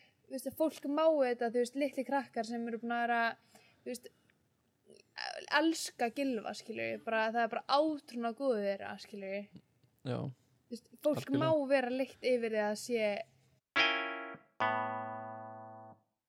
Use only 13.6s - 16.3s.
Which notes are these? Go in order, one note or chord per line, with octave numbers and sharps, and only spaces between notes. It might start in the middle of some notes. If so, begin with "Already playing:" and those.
C#4 E4 F4 A#4 G5 G#5
A2 B3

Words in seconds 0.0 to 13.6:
þú veist, fólk má þetta, þú veist, litli krakkar sem eru búin að vera þú veist, elska gilva skilur, bara, það er bara átrúna góðu þeirra skilur, já, þú veist, fólk Algjörlega. má vera leitt yfir því að sé